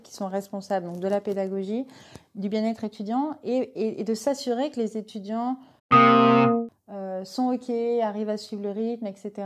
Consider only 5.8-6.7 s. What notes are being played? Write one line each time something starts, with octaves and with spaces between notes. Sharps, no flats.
C3 A#3 D#6